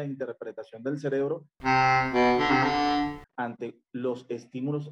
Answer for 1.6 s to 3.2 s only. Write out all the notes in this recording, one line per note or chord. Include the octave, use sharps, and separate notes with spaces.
C3
B2
D3
C3
D3